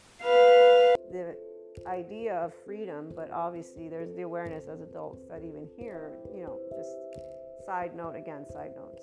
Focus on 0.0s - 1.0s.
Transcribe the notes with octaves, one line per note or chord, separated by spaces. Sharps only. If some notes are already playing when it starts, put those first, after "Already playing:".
B4 F5